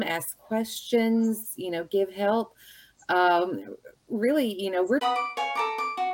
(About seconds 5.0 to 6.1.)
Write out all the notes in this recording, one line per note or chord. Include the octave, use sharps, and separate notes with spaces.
B4 F#5 B5 D#6
D6
C#5 F5 G#5
A4 A#5 D6
D6
F#4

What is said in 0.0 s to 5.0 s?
ask questions, you know, give help. Um, really, you know, we're